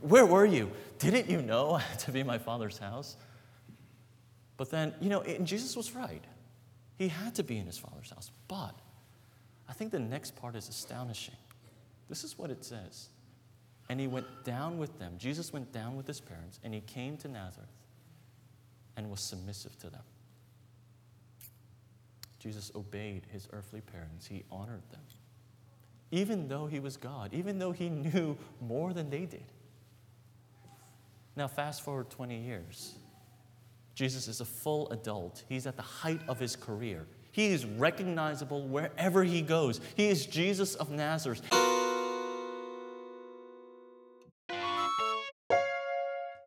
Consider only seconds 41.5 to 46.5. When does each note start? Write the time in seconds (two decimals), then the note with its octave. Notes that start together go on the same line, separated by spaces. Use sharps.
41.51 B3 F4 F#4 A#4
44.50 D4 F4 B4
44.63 C#6
44.77 E6
45.00 A3 C#5
45.50 C#5 F5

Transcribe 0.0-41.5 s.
Where were you? Didn't you know I had to be in my father's house? But then, you know, and Jesus was right. He had to be in his father's house. But I think the next part is astonishing. This is what it says. And he went down with them. Jesus went down with his parents, and he came to Nazareth and was submissive to them. Jesus obeyed his earthly parents, he honored them even though he was God, even though he knew more than they did. Now, fast forward 20 years. Jesus is a full adult. He's at the height of his career. He is recognizable wherever he goes. He is Jesus of Nazareth.